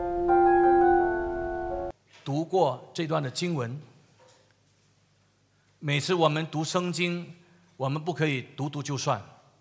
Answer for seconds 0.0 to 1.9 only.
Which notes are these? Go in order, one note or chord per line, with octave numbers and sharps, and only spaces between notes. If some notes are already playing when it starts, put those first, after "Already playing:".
Already playing: F3
F4 G5
G#5
C4 G5
F#5
A3
A3
C#4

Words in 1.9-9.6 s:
读过这段的经文。每次我们读圣经，我们不可以读读就算，